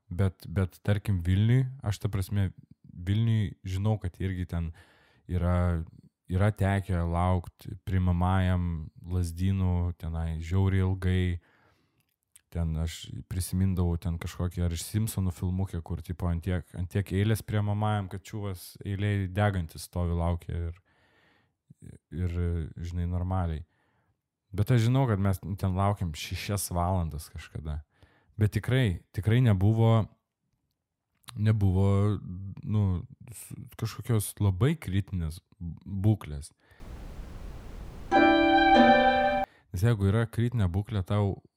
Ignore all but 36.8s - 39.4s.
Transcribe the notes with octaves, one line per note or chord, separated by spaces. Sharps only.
D4 E4 G5
B3 C4 D5